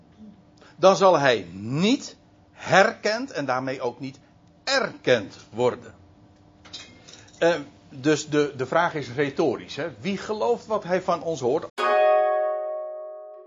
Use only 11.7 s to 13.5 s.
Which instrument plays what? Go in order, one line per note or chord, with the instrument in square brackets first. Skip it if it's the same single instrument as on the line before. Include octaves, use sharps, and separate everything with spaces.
[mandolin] F#4 G#4 C#5 D#5